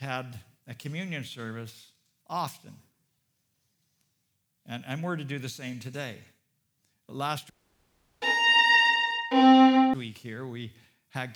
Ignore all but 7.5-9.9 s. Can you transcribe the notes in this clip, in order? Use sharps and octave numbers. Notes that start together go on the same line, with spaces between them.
A#5
C4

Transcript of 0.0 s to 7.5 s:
had a communion service often. And, and we're to do the same today. Last